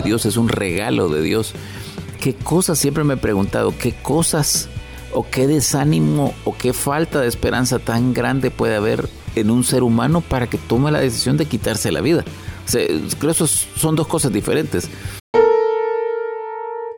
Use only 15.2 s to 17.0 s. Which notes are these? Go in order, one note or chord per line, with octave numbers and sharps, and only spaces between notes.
A4 A#4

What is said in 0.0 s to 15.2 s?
de Dios, es un regalo de Dios. ¿Qué cosas, siempre me he preguntado, qué cosas o qué desánimo o qué falta de esperanza tan grande puede haber en un ser humano para que tome la decisión de quitarse la vida? O sea, creo que son dos cosas diferentes.